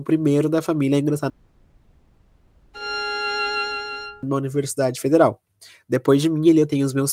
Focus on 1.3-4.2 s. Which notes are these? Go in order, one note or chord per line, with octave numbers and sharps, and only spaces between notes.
G#4 F6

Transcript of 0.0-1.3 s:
primeiro da família a ingressar